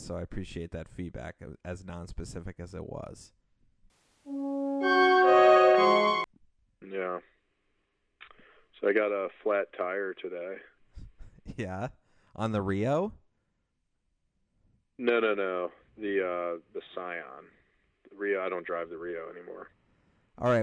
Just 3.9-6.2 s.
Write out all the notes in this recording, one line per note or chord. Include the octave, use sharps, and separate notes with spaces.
C#4
F#4 C#6 G6
C5 C#5 D#5
F3 G#3 C6 C#6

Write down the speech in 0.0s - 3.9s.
So I appreciate that feedback, as non-specific as it was.